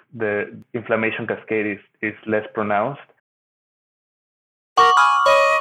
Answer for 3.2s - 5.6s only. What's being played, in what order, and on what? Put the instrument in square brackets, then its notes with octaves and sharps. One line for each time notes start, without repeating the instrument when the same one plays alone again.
[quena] A#4 [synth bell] F#5 [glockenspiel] C#6 D6 F#7
[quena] G#5 [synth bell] B5 D#6 F6
[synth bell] C#5 B5 [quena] D#5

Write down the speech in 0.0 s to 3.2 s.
the inflammation cascade is, is less pronounced.